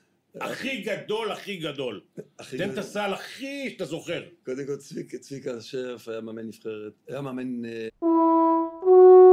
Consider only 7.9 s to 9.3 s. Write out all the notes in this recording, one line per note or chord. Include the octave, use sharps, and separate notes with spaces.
E4
F#4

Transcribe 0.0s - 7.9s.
הכי גדול, הכי גדול. תן את. הסל הכי שאתה זוכר. קודם כל צביק, צביקה שרף היה מאמן נבחרת, היה מאמן אה,